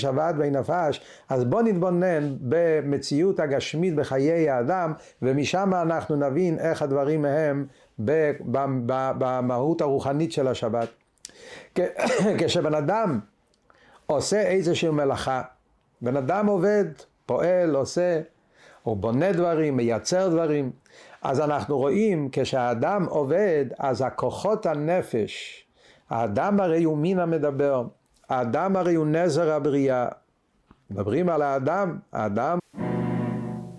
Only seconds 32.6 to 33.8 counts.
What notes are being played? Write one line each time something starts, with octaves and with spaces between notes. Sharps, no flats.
D2 B2 F3